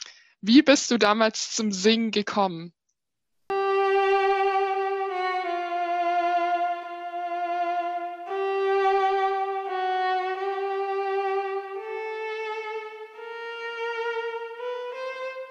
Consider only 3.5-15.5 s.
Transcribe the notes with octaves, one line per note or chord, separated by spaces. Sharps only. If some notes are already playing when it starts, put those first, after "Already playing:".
Already playing: G4
G4
F#4
F4
F4
G4
F#4
G4
A4
A#4
B4
C5